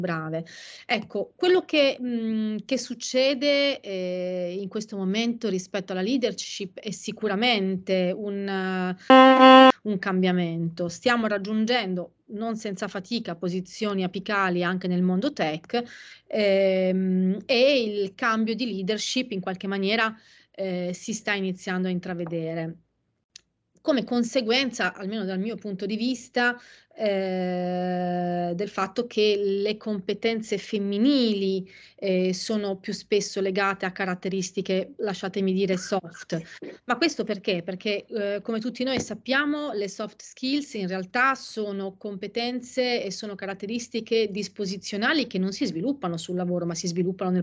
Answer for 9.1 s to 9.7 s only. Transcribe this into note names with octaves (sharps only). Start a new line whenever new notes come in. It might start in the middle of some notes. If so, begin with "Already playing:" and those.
Already playing: C4
C4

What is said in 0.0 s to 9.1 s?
brave. Ecco, quello che, mh, che succede eh, in questo momento rispetto alla leadership è sicuramente un,